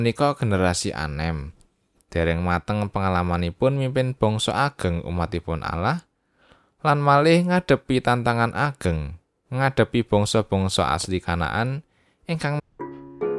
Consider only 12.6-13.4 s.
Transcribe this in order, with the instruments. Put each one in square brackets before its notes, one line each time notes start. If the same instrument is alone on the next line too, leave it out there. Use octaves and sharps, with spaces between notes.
[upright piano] C#3 [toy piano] F4
[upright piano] F3 G#3 B3 F4 [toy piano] G#4